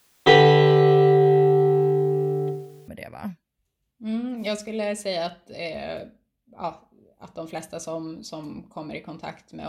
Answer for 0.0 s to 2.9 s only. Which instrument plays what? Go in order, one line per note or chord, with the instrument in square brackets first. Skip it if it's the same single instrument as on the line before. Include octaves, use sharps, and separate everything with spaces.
[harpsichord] D3 G4 B4 B5